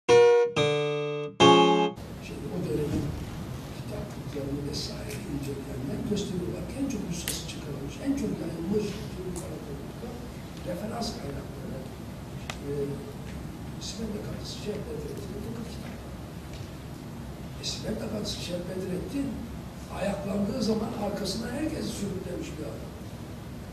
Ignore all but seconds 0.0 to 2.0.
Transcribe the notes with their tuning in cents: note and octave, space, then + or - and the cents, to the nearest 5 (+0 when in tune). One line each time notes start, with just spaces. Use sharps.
F#4 -40 A#4 +40
D3 +5 D#6 -5
F3 +5 G#3 +20 C#4 +0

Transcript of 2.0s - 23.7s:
şey, o dönemin kitaplıklarını vesaire inceleyenler gösteriyorlar. En çok nüshası çıkarılmış, en çok yayılmış Türk İmparatorluğu'nda referans kaynakları e, İslam'da kalsın. Şeyh Bedrettin'in fıkıh kitabı. İslam'da kalsın. Şeyh Bedrettin ayaklandığı zaman arkasına herkes sürüklemiş bir adam.